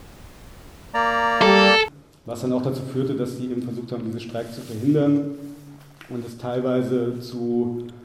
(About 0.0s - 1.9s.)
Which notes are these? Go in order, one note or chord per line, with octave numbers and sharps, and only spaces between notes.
A#3 D5 A#5
G3 A4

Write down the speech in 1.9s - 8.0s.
was dann auch dazu führte, dass sie eben versucht haben, diesen Streik zu verhindern und es teilweise zu